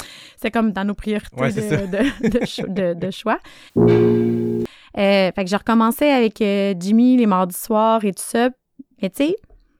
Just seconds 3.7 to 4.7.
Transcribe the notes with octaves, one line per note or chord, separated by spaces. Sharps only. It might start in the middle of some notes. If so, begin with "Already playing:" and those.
A#2 F3 A#3 F4 G#4